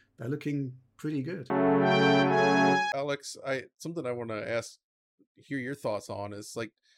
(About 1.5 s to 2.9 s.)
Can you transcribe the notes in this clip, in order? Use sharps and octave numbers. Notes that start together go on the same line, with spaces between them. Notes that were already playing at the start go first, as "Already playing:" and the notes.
Already playing: C#3 F#3 A3
G5
G#5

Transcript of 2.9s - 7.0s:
Alex, I something I want to ask, hear your thoughts on is like